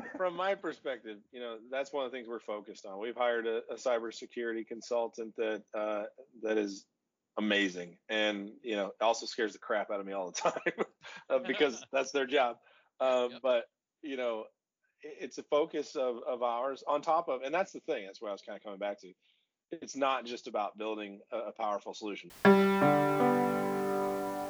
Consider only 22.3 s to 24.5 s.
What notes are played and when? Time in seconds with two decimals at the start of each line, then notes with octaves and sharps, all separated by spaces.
22.45 G3
22.82 D3
23.20 B3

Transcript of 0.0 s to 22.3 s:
From my perspective, you know, that's one of the things we're focused on. We've hired a, a cybersecurity consultant that uh, that is amazing, and you know, also scares the crap out of me all the time uh, because that's their job. Um, yep. But you know, it's a focus of, of ours on top of, and that's the thing. That's what I was kind of coming back to. It's not just about building a, a powerful solution.